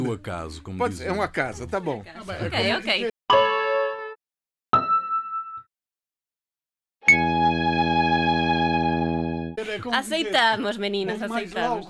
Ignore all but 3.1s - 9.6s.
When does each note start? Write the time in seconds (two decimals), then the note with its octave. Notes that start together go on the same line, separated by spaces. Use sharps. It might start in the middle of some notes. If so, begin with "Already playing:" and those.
3.30 A4 C#5 B5 D6 F#7
4.73 E6
7.08 E2 G#5 C#7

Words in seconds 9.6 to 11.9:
dizer- é Aceitamos, dizer, meninas, Os mais aceitamos.